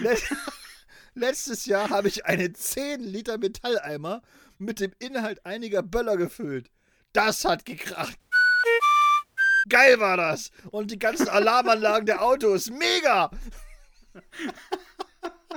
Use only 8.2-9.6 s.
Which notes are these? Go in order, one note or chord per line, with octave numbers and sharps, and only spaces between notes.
F#6
A#4
D6
G6